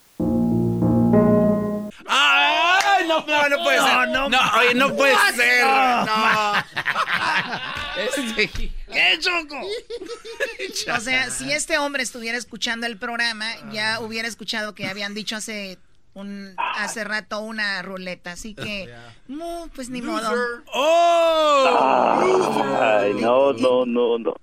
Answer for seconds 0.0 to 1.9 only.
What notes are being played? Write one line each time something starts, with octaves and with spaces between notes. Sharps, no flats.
A#1
A#2
A#1
G#3
G#3